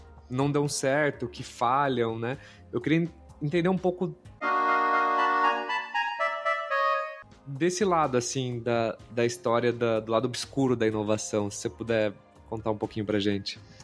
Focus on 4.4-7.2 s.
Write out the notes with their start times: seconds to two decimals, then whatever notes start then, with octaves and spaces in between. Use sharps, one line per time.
4.41 A#3 D4 F#4 D#5 F5
4.67 D#5 F5
4.92 D#5 F5
5.17 A5 B5
5.43 G#5 A#5
5.69 A5 B5
5.94 G#5 A#5
6.19 D5 E5
6.45 D5 E5
6.70 C#5 D#5